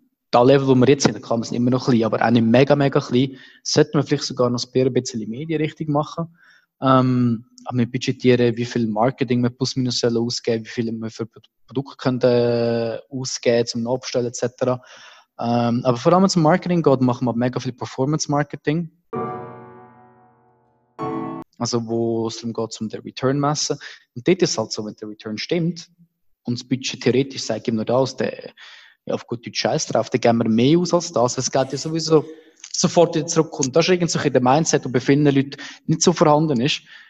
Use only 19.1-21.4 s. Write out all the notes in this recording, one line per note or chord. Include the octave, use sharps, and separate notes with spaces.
B2 F#3 A#3 D6
C3 E3 A3 C#6